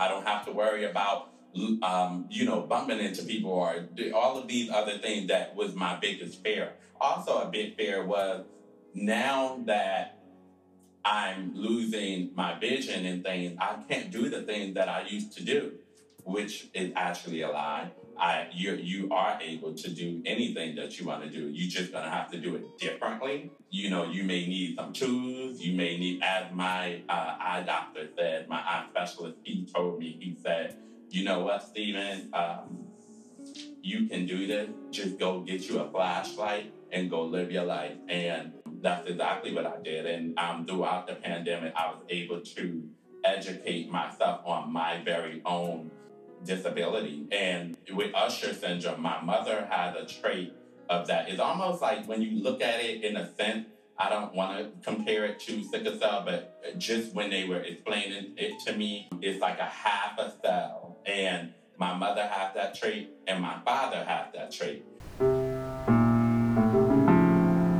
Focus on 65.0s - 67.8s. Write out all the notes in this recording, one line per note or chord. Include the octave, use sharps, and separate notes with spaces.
C3
A#2
A2
C3
C#3
F3